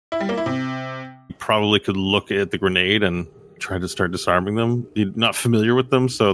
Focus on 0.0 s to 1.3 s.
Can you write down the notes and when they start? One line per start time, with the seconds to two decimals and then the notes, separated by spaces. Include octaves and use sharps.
0.12 E4
0.20 G3
0.29 A#3
0.37 E4
0.46 C3